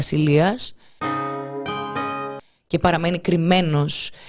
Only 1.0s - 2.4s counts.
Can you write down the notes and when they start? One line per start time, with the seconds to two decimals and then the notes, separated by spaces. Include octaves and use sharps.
1.01 C#3 C4 D#4
1.66 G#3 G5
1.95 C#4 D#5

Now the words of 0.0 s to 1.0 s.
ασυλίας